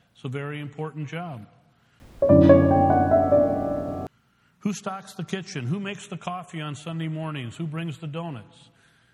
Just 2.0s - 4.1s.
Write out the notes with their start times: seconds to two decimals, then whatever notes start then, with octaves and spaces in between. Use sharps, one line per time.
2.22 C#5
2.29 F#2 D3 F#3 C#4 E4 D5
2.49 C#5
2.71 G5
2.90 F#5
3.11 E5
3.32 D5